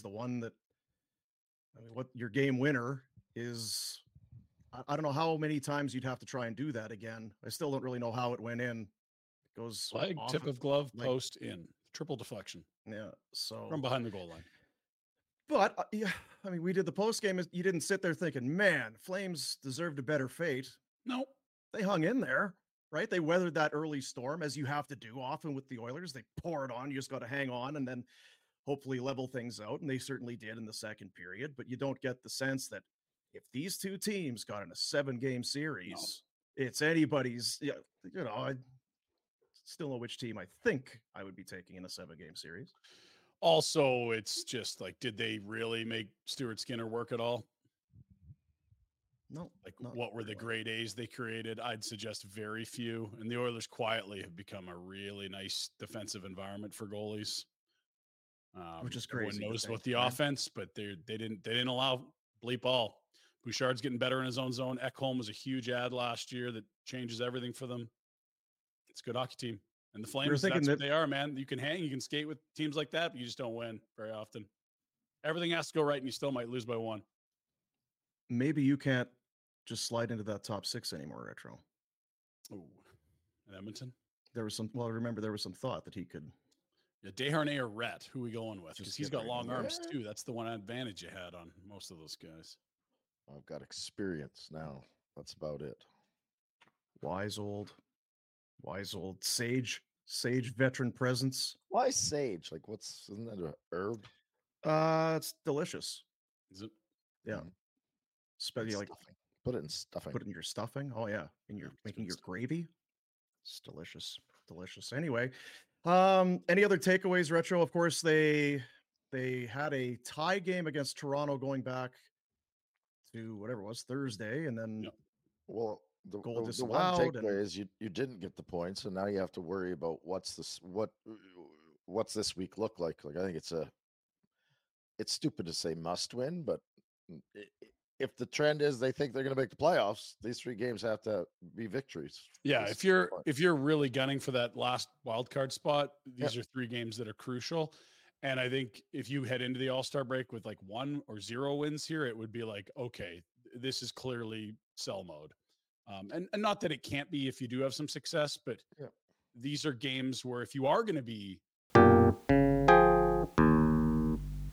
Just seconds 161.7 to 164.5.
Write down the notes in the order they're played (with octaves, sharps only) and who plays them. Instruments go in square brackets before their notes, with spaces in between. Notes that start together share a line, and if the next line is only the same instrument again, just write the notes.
[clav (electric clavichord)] B1 A#2 G4 [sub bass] F#2
[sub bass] G1 [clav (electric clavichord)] C#3
[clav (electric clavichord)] F3 G#4 G5
[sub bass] G1 [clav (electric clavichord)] D#2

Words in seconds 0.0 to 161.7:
The one that, I mean, what your game winner is. I don't know how many times you'd have to try and do that again. I still don't really know how it went in. Goes off tip of glove, like- post in, triple deflection Yeah. So from behind the goal line. But uh, yeah, I mean, we did the post game. You didn't sit there thinking, man, Flames deserved a better fate. No, they hung in there, right? They weathered that early storm as you have to do often with the Oilers. They pour it on. You just got to hang on and then hopefully level things out. And they certainly did in the second period. But you don't get the sense that if these two teams got in a seven game series, it's anybody's, yeah, you know, I still know which team I think I would be taking in a seven game series. Also, it's just like, did they really make Stuart Skinner work at all? No. Like, what were the great A's they created? I'd suggest very few. And the Oilers quietly have become a really nice defensive environment for goalies. Um, Which is everyone crazy to knows what the offense, but they they didn't they didn't allow bleep all. Bouchard's getting better in his own zone. Ekholm was a huge ad last year that changes everything for them. It's a good hockey team. And the Flames, thinking that's what that- they are, man. You can hang, you can skate with teams like that, but you just don't win very often. Everything has to go right, and you still might lose by one. Maybe you can't just slide into that top six anymore, Retro. Ooh, in Edmonton. There was some, well, remember there was some thought that he could Yeah, Desharnais or Rhett, who we going with? Just Because he's get got long arms there. too. That's the one advantage you had on most of those guys. I've got experience now. That's about it. wise old, wise old sage, sage veteran presence. Why sage? Like, what's isn't that a herb? Uh, it's delicious. Is it? Yeah. Mhm. Especially like Stuffing. Put it in stuffing. put it in your stuffing. Oh yeah, in your making your gravy. It's delicious, delicious. Anyway, um, any other takeaways? Retro, of course they they had a tie game against Toronto going back to whatever it was Thursday, and then Well, the, Goal the, the one takeaway and- is you you didn't get the points, and now you have to worry about what's this what what's this week look like. Like I think it's a it's stupid to say must win, but if the trend is they think they're going to make the playoffs, these three games have to be victories. Yeah, if you're point. if you're really gunning for that last wild card spot, these are three games that are crucial. And I think if you head into the All Star break with like one or zero wins here, it would be like, okay, this is clearly sell mode. Um, and, and not that it can't be if you do have some success, but Yeah. these are games where if you are going to be